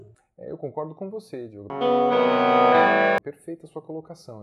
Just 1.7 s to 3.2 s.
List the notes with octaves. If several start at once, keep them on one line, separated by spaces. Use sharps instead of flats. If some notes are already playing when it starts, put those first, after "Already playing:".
Already playing: C#3 F#3
B3
C3 D#3 F#3 B3
A2 E3 G3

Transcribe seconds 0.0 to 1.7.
Né? É, eu concordo com você, Diogo.